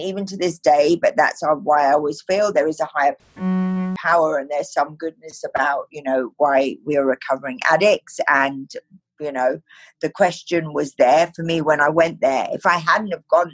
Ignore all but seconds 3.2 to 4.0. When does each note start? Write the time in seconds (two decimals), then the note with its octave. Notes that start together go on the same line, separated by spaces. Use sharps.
3.38 F#3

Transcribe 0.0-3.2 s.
even to this day but that's why i always feel there is a higher